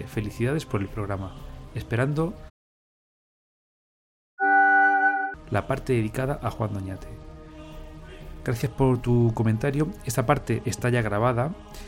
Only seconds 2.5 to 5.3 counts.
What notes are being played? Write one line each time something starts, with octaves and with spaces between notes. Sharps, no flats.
D4 G4 G5 F#6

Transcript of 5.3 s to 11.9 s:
la parte dedicada a Juan Doñate. Gracias por tu comentario. Esta parte está ya grabada